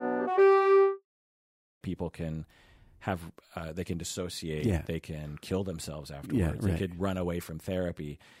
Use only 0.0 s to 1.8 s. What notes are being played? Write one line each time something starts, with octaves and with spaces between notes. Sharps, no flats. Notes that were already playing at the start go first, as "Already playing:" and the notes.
Already playing: B2 F#3 B3 D4
G4
F#4
G4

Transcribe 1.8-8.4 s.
people can have uh, they can dissociate, Yeah. they can kill themselves afterwards, right. they could run away from therapy.